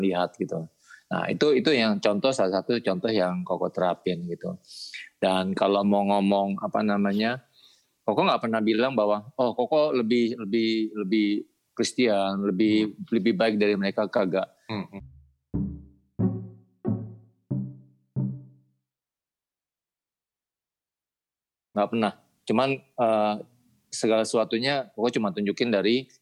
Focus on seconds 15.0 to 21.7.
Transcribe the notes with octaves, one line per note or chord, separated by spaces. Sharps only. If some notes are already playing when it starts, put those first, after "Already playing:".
Already playing: D2 C3
D2 C3 E3 G3 D4
A2 F#3 A3 C4 F#4
A2 F#3 A3 C4 F#4
C3 G3 D4
C3 G3 D4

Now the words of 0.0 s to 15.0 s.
lihat gitu. Nah itu itu yang contoh salah satu contoh yang Koko terapin gitu. Dan kalau mau ngomong apa namanya, Koko nggak pernah bilang bahwa oh Koko lebih lebih lebih Kristen, lebih hmm. lebih baik dari mereka kagak, hmm.